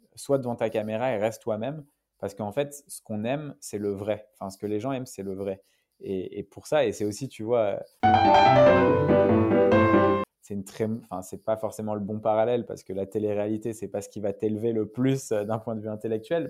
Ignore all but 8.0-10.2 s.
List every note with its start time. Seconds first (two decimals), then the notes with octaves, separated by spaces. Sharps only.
8.03 A2 F#5
8.14 G5
8.24 G3 D4 A5
8.34 G5
8.45 C3 E5
8.56 D5
8.66 F#3 C4 C5
8.77 B4
8.88 D3
9.08 G3 B3 D4
9.29 A2
9.51 G3 B3
9.72 A2 C5
9.93 G3 D4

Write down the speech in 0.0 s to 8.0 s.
Soit devant ta caméra et reste toi-même. Parce qu'en fait, ce qu'on aime, c'est le vrai. Enfin, ce que les gens aiment, c'est le vrai. Et, pour ça, et c'est aussi, tu vois,